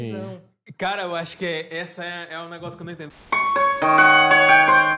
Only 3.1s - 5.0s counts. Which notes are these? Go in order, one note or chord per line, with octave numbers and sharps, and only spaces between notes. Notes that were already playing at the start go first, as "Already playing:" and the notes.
C#6
C#5
D#3
F#5
C#5
G5
C5